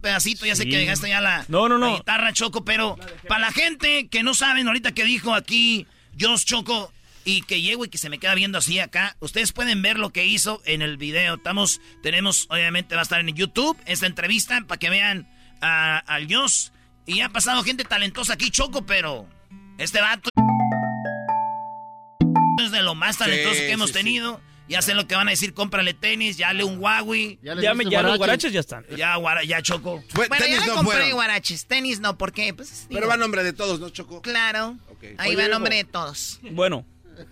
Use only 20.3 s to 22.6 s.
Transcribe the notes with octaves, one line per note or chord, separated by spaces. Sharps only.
B2 A3 C4 A5
G5
F#5
E5
E5
D5
A5
E3 B3 D4
A5